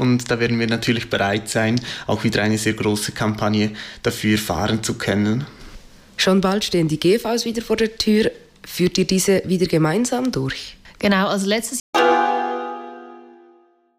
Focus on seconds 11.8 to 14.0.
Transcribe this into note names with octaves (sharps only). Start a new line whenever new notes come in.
B3 F4 G4 G#4